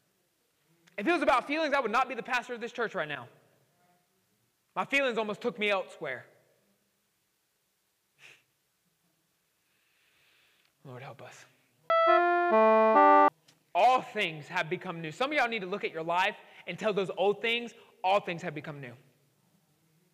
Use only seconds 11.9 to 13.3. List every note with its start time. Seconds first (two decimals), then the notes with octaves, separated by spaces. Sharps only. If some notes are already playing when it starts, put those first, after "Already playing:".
Already playing: E5
12.07 F4
12.51 A3
12.94 D4 G4